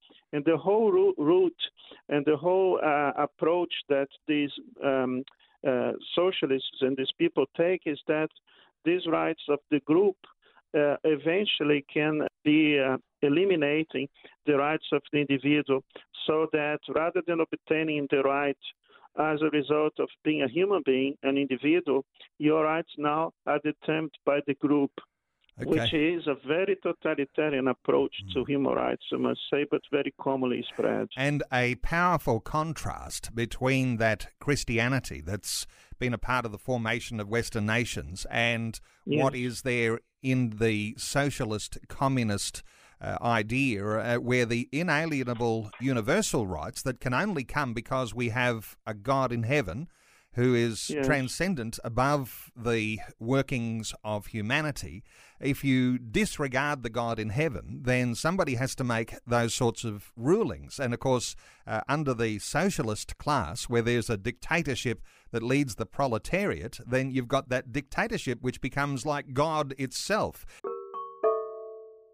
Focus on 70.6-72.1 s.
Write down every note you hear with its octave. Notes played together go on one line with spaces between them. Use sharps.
G4 A#4
C#6
F#4 A4 D#5 E5 C#6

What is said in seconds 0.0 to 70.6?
And the whole route and the whole uh, approach that these um, uh, socialists and these people take is that these rights of the group uh, eventually can be uh, eliminating the rights of the individual so that rather than obtaining the right as a result of being a human being, an individual, your rights now are determined by the group. Okay. Which is a very totalitarian approach mm. to human rights, I must say, but very commonly spread. And a powerful contrast between that Christianity that's been a part of the formation of Western nations and yes. what is there in the socialist communist uh, idea uh, where the inalienable universal rights that can only come because we have a God in heaven who is yes. transcendent above the workings of humanity. If you disregard the God in heaven, then somebody has to make those sorts of rulings. And of course, uh, under the socialist class, where there's a dictatorship that leads the proletariat, then you've got that dictatorship which becomes like God itself.